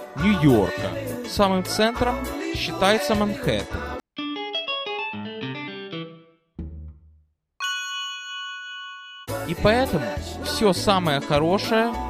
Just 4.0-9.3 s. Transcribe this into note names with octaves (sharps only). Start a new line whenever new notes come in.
D4
G#4
E5
C#5
G#4
A5
G#2
A3
C3
D4
G3
E3
D#2
C#6 F#6 F#7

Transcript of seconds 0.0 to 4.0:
Нью-Йорка. Самым центром считается Манхэттен.